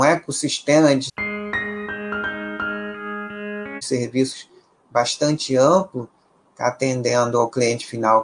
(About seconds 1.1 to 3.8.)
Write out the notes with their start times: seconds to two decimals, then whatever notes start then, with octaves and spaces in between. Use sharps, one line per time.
1.18 G#3 C7
1.53 G#4 A#6
1.89 G#3 G6
2.12 F6
2.24 D#4 G6
2.59 G#3 F6
2.94 G#4
3.30 G#3
3.66 C#4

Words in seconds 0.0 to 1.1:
ecossistema de